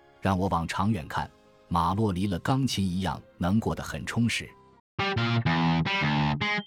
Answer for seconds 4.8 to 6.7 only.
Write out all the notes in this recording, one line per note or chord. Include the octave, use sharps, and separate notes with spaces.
G3
A#2 F5
E2
G3
D2
G#3